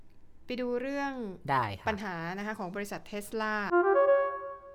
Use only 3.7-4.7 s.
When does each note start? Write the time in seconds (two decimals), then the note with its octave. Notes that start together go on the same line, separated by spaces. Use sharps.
3.71 F4
3.83 G4
3.95 C#5
4.07 C#5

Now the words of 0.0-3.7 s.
ไปดูเรื่องได้ค่ะปัญหานะคะของบริษัทเทสลา